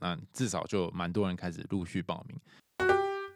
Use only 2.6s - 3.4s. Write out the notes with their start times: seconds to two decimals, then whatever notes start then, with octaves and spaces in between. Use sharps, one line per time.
2.80 F#4
2.89 G4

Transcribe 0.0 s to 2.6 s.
那至少就蛮多人开始陆续报名，